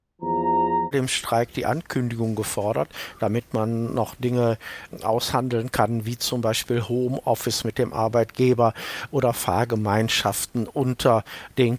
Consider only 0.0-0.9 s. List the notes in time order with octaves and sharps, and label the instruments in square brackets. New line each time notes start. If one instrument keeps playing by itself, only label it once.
[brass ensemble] E2 F3 A#5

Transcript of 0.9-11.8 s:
dem Streik die Ankündigung gefordert, damit man noch Dinge aushandeln kann, wie zum Beispiel Homeoffice mit dem Arbeitgeber oder Fahrgemeinschaften unter den